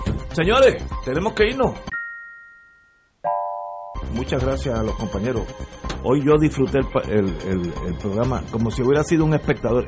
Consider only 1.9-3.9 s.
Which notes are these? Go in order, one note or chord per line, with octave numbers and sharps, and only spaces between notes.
F6 A#6
D5 F5 G5 A5 B5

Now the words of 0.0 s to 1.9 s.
Señores, tenemos que irnos.